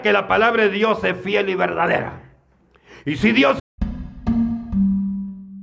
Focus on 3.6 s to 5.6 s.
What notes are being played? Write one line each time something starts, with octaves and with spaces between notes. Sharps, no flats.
B3
A#3
G3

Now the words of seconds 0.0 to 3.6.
que la palabra de Dios es fiel y verdadera. Y si Dios,